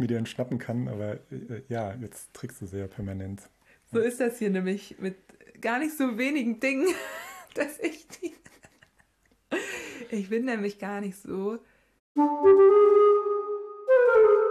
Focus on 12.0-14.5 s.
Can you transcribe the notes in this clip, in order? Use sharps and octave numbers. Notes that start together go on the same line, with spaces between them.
D4
G4
G4
G#4
C5
B4
A#4
A4
G#4